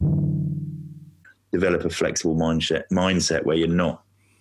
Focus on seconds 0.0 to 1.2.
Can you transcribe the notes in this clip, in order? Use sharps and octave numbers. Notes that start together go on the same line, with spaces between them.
F#2 D3 E3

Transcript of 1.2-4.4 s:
develop a flexible mindset mindset where you're not